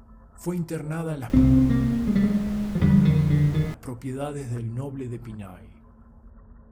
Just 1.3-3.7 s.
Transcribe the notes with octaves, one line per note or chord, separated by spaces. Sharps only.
C2 C3 C4
A#3
G#3
G3
G#3
F3
F2 D3 G3
D#3
D3
D#3